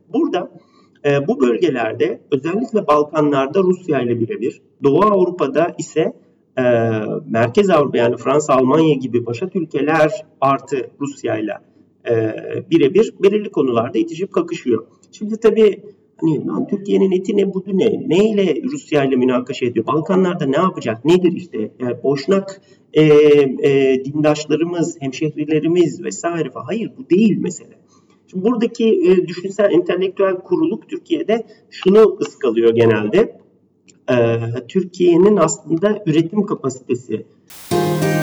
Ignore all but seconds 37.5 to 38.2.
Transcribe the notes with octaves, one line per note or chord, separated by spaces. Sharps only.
D#2 D#3 G3 C4 F4 G#4
D#4 G4